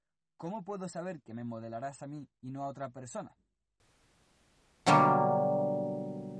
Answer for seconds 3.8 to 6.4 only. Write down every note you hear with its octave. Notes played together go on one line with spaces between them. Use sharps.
B2 D3 F#3 G3 A#3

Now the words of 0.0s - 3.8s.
¿Cómo puedo saber que me modelarás a mí y no a otra persona?